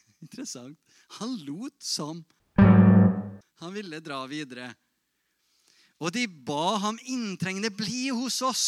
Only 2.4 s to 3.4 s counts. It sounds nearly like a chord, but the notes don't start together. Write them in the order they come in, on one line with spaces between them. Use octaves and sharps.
G3 G#2 F#3